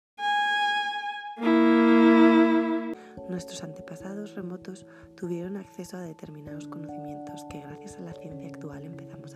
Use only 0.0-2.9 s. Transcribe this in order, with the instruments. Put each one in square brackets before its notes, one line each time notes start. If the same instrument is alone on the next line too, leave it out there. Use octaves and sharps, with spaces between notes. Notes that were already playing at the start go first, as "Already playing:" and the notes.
[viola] G#5
A#3 E4